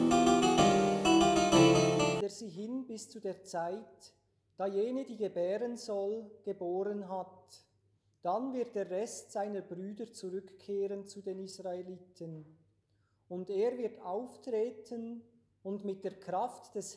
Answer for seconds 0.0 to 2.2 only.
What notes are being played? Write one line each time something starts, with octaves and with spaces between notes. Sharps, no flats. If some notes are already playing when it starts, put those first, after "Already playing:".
Already playing: E2 B2 G#3 C4
F4 G4
F4 G4
F#4 G#4
G2 D#3 G#3 C#4 F4 G4
E4 F#4
F4 G4
D#4 F4
C#3 F3 A3 C4 D4 E4
D#4
D4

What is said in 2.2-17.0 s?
er sie hin bis zu der Zeit, da jene, die gebären soll, geboren hat. Dann wird der Rest seiner Brüder zurückkehren zu den Israeliten und er wird auftreten und mit der Kraft des